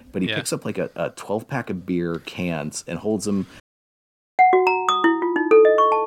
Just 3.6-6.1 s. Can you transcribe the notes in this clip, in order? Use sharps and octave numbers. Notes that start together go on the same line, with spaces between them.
F#5
F#4
A#5
D#6
E4
F4
D#4
A4
D#5
C#6
A5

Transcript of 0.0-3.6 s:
but he Yeah. picks up like a, a 12 pack of beer cans and holds them